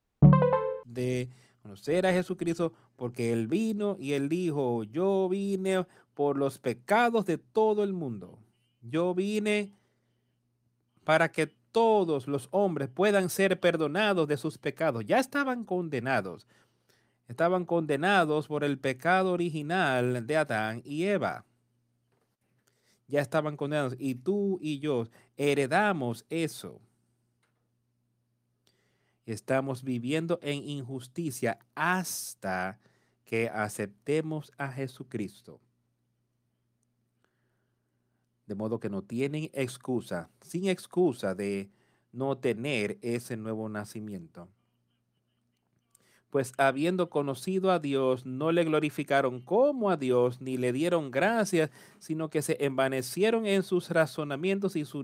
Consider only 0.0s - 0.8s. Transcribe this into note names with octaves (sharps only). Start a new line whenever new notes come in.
D2 D3 F#3
C5
B4
A4 C5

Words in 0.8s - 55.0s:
de conocer a Jesucristo, porque Él vino y Él dijo, yo vine por los pecados de todo el mundo. Yo vine para que todos los hombres puedan ser perdonados de sus pecados. Ya estaban condenados. Estaban condenados por el pecado original de Adán y Eva. Ya estaban condenados. Y tú y yo heredamos eso. Estamos viviendo en injusticia hasta que aceptemos a Jesucristo. De modo que no tienen excusa, sin excusa de no tener ese nuevo nacimiento. Pues habiendo conocido a Dios, no le glorificaron como a Dios, ni le dieron gracias, sino que se envanecieron en sus razonamientos y su